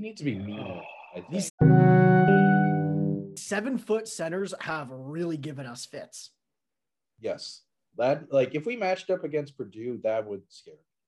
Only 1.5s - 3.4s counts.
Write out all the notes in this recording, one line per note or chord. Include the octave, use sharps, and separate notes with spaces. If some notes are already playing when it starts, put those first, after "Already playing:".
C3 D#3 F#3 F#5
G2 G3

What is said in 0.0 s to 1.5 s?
needs to be meaner. These